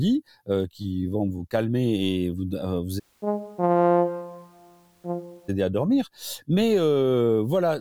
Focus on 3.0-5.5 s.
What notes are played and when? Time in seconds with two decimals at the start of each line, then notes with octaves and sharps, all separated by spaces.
3.23 G#3
3.59 F3
5.05 F3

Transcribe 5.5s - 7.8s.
aider à dormir. Mais voilà,